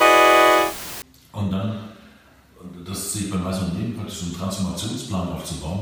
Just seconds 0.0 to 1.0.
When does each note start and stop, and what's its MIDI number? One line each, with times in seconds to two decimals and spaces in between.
0.01 0.65 64
0.01 0.65 66
0.01 0.65 68
0.01 0.65 71
0.01 0.65 74
0.01 0.65 75